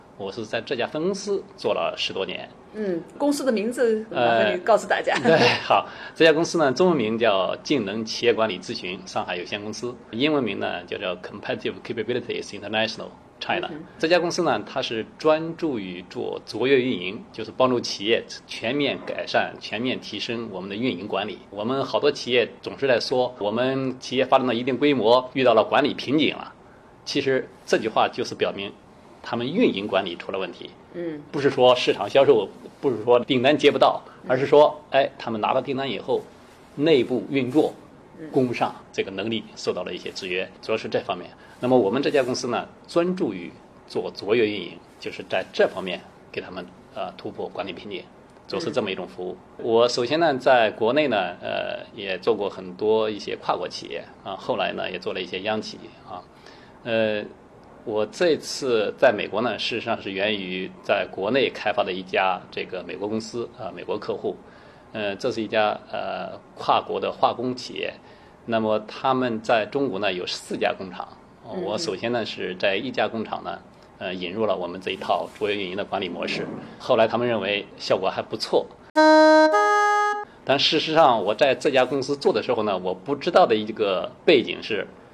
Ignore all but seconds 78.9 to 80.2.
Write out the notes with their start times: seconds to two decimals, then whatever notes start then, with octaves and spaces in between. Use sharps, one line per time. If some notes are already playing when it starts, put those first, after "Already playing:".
78.96 D#4
79.53 G#4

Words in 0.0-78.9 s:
我是在这家分公司做了十多年。嗯，公司的名字麻烦你告诉大家。对，好，这家公司呢，中文名叫晋能企业管理咨询上海有限公司，英文名呢叫做 Competitive Capabilities International China。这家公司呢，它是专注于做卓越运营，就是帮助企业全面改善、全面提升我们的运营管理。我们好多企业总是在说，我们企业发展到一定规模，遇到了管理瓶颈了。其实这句话就是表明。他们运营管理出了问题，嗯，不是说市场销售，不是说订单接不到，而是说，哎，他们拿到订单以后，内部运作供不上，这个能力受到了一些制约，主要是这方面。那么我们这家公司呢，专注于做卓越运营，就是在这方面给他们呃突破管理瓶颈，就是这么一种服务。我首先呢，在国内呢，呃，也做过很多一些跨国企业啊，后来呢，也做了一些央企啊，呃。我这次在美国呢，事实上是源于在国内开发的一家这个美国公司啊，美国客户，呃，这是一家呃跨国的化工企业。那么他们在中国呢有四家工厂。我首先呢是在一家工厂呢，呃，引入了我们这一套卓越运营的管理模式。后来他们认为效果还不错，